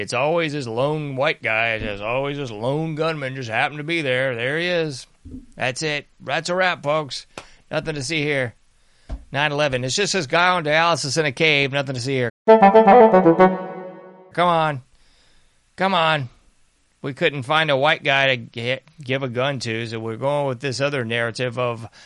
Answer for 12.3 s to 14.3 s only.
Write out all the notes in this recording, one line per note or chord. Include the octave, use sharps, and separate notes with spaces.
A3
G3
A3
G3
B3
A3
F#3
E3
F#3